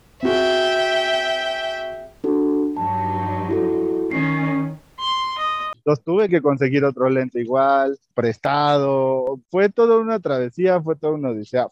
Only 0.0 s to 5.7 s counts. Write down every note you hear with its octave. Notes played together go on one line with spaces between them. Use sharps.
C4 F#4 G#4 E5 G5
D4 F#4 A4
G2 F#3 D#4 A5
E4 F#4 A4
D#3 C#4 C7
C6
D#5